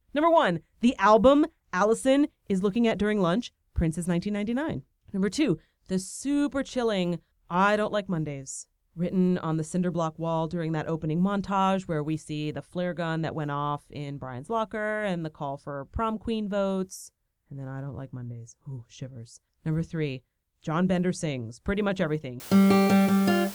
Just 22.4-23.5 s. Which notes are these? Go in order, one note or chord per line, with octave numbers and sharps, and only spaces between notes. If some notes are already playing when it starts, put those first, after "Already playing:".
G3
G4
G3
G3
F4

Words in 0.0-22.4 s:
Number one, the album Allison is looking at during lunch, Prince's 1999. Number two, the super chilling I Don't Like Mondays, written on the cinder block wall during that opening montage where we see the flare gun that went off in Brian's locker and the call for prom queen votes. And then I Don't Like Mondays. Ooh, shivers. Number three, John Bender sings pretty much everything.